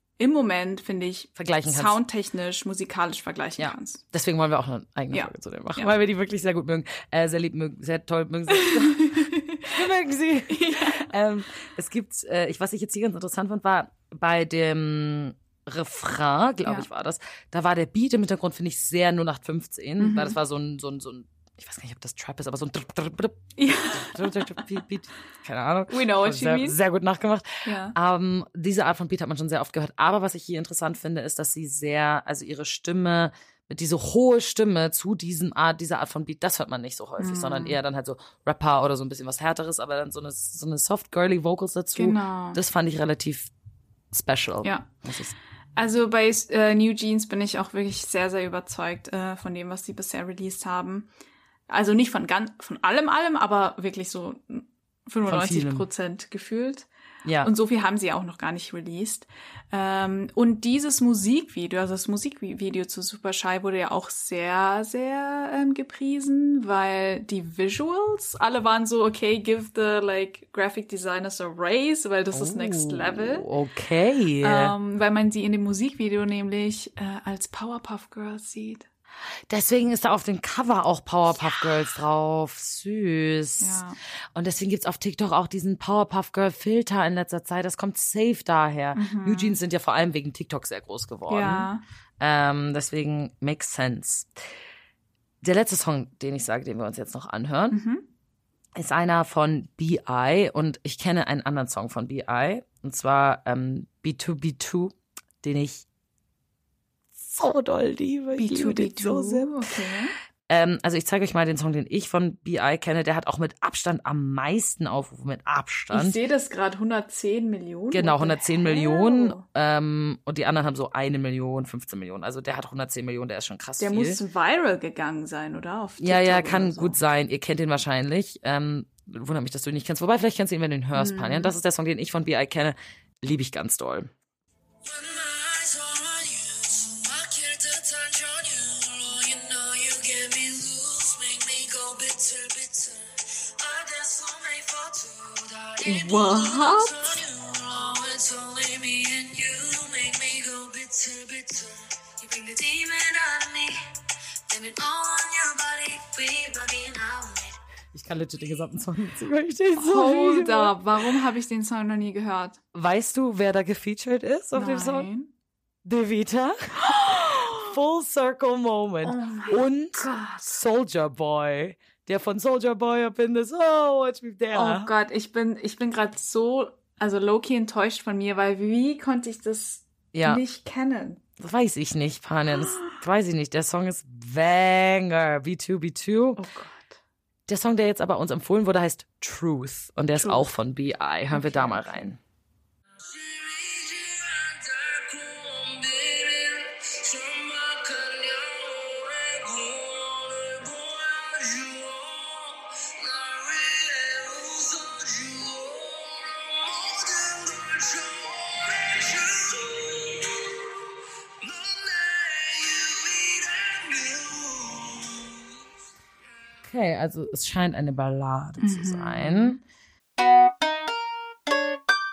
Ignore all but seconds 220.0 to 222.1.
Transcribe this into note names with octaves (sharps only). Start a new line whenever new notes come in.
B3 F#4
D#4
A#4
D4 C#5
D6 G6